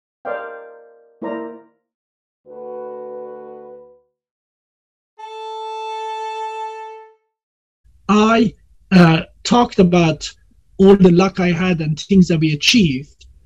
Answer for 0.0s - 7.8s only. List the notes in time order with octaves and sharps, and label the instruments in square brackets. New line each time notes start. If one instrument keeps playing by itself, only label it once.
[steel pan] A#4 C5 D5 D#5 F5 G5
A#3 E4 A#4 C5 D5 A#5
[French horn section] D2 F#4 B4
[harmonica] A4 A5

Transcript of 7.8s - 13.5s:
I uh, talked about all the luck I had and things that we achieved,